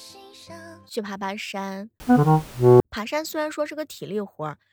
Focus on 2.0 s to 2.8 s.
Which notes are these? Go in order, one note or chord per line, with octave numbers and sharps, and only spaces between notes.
B3
D3
D#3
B2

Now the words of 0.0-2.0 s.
去爬爬山。